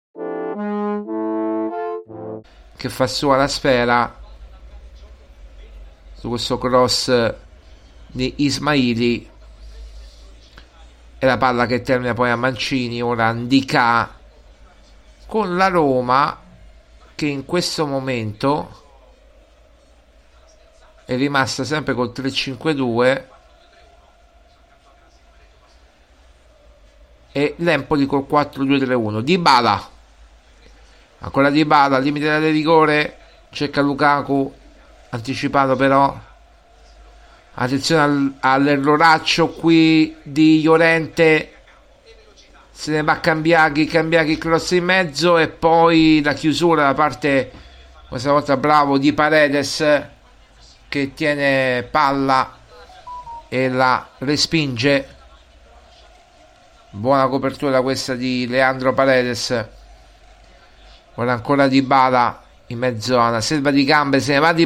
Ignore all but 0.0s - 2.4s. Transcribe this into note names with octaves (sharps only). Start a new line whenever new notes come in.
F3 C4 D4 E4 G4 A4
G#3
A3 E4
F4 A4
F2 A2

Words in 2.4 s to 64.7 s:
che fa sua la sfera su questo cross di Ismaili. E la palla che termina poi a Mancini ora Andica con la Roma che in questo momento è rimasta sempre col 3-5-2 e l'Empoli col 4-2-3-1 Di Bala ancora Di Bala limite del rigore cerca Lukaku anticipato però. Attenzione al, all'erroraccio qui di Llorente. Se ne va Cambiaghi Cambiaghi cross in mezzo e poi la chiusura da parte questa volta bravo di Paredes che tiene palla e la respinge buona copertura questa di Leandro Paredes. Ora ancora di Bala in mezzo a una selva di gambe se ne va di